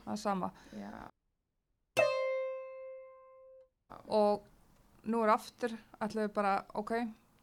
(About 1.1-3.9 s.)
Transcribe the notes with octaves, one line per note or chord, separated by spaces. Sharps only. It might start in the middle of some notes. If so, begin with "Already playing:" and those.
C5 D5 D#5 E7